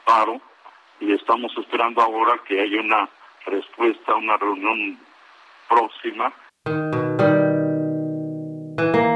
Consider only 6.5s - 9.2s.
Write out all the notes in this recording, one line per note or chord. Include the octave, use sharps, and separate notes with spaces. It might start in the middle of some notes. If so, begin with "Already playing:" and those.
D#3
B2
D#3 G3
E3
A#3